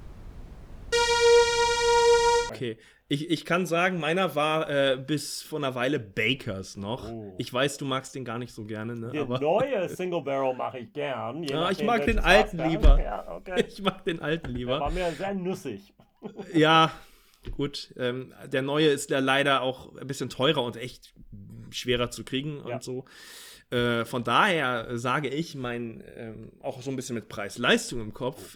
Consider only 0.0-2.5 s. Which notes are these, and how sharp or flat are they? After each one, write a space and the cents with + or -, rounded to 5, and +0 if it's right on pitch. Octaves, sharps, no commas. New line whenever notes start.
A#4 +20